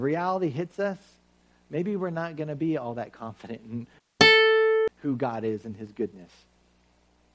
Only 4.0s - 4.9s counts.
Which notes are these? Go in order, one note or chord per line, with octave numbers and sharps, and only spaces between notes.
A4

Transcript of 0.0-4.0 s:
reality hits us, maybe we're not going to be all that confident in